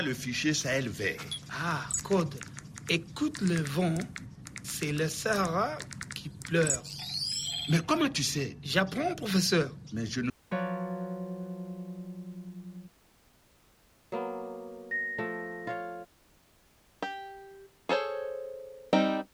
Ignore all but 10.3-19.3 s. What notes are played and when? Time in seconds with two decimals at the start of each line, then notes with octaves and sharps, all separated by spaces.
10.51 F3 F#3 B4 C#5 D5
14.12 F#3 A#3 B3
14.91 A#6
15.18 F3 A3
15.67 F4 C#5 F5
17.02 G4
17.89 G#4 A4 C5 C#5
18.93 G3 C4 D#4 G5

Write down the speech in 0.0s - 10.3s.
le fichier Sahel vert. Ah, code. Écoute le vent, c'est le Sahara qui pleure. Mais comment tu sais? J'apprends, professeur. Mais je ne